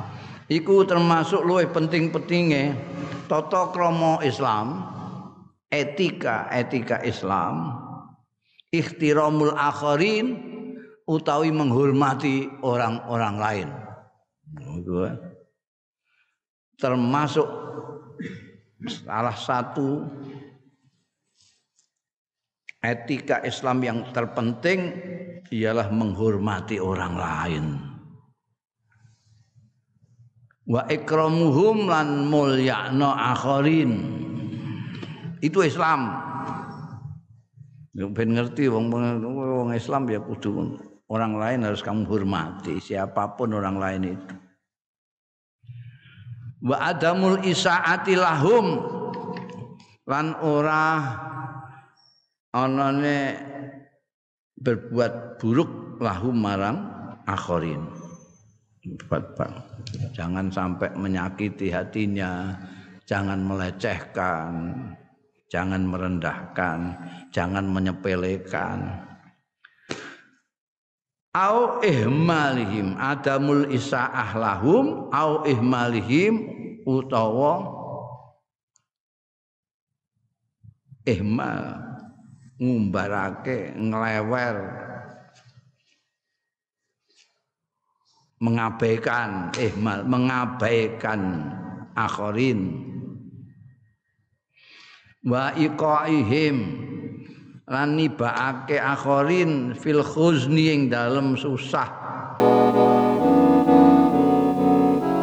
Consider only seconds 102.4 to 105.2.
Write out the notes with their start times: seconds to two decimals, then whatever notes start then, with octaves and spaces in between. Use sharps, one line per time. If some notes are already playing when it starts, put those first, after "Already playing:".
Already playing: B2 G#3 B3 D4
102.72 B2 G#3 B3 D4
103.18 F#2 E3 B3 D4
103.62 F#2 E3 B3 D4
104.08 F#2 D3 F#3 B3
104.53 F#2 D3 F#3 B3
104.99 C#3 F#3 C#4 E4